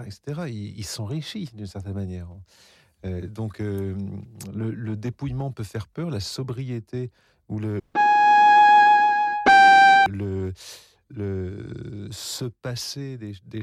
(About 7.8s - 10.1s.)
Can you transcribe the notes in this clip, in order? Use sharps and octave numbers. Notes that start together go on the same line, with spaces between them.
G#5
G5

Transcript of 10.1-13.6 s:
le, se passer des,